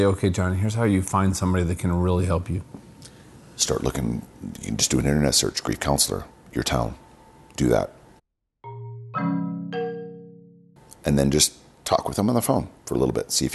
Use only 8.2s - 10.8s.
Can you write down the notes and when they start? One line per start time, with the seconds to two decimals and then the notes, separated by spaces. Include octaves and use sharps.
8.64 A#2
9.14 C#3 E3 F3 G#3 C#4
9.73 A#4 F#5